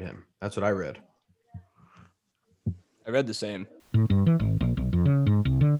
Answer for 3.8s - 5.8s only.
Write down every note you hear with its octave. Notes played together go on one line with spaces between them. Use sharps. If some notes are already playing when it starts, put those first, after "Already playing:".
A2
G2
E3
G#1
A#1
B1
F2
C#3
G#2
C2
D3